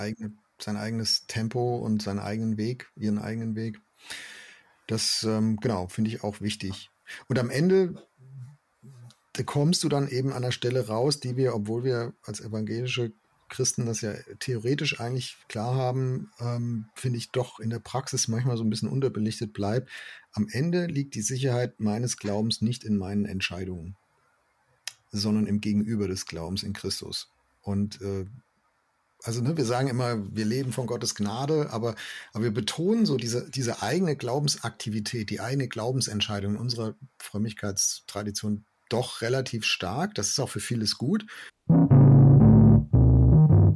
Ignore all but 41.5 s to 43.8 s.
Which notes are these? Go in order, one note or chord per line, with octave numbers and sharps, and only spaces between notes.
E3 B3 C#4
A1 C#3 B3 D4
B1 A2 D3 A3
C#2 B2
D#3
D#1 G2 D#3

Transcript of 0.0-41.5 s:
eigene, sein eigenes Tempo und seinen eigenen Weg, ihren eigenen Weg. Das, ähm, genau, finde ich auch wichtig. Und am Ende kommst du dann eben an der Stelle raus, die wir, obwohl wir als evangelische Christen das ja theoretisch eigentlich klar haben, ähm, finde ich doch in der Praxis manchmal so ein bisschen unterbelichtet bleibt. Am Ende liegt die Sicherheit meines Glaubens nicht in meinen Entscheidungen, sondern im Gegenüber des Glaubens in Christus. Und äh, also ne, wir sagen immer, wir leben von Gottes Gnade, aber, aber wir betonen so diese, diese eigene Glaubensaktivität, die eigene Glaubensentscheidung in unserer Frömmigkeitstradition doch relativ stark. Das ist auch für vieles gut.